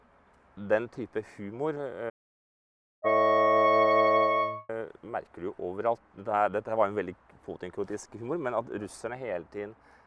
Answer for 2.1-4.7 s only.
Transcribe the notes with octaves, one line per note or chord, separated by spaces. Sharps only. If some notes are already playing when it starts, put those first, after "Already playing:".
A2 D#5 C#6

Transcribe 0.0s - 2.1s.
den type humor